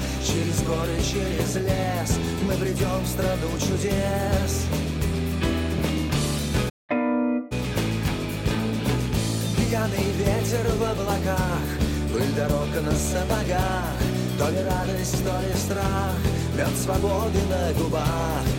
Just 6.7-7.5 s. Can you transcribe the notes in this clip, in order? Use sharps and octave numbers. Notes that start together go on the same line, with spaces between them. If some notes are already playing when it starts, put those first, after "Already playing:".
B3 D#4 A#4 B4 D5 F5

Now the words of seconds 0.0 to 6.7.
Через горы, через лес Мы бредем в страну чудес.